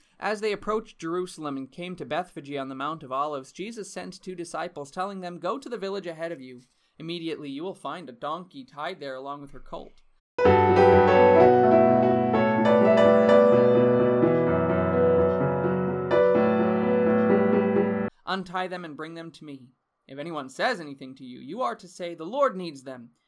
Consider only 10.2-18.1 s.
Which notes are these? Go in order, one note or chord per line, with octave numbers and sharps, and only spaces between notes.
B4
G2 F#4 A4
F#3
G4 B4
G2
A4 C#5
B3
E4
B2 F#4
A3
E4
B2
F#4
B2
A2 A4 C#5
A2
B4 D5
G3 E5
B4 D5
A2
B3 B4 D5
B2
B2
B2
E3
F#2
F#2
B3
F#2
C#3
F#3
F#3
F#3 B4 D5
A2
F#3
B3
A2
G3
G3
G3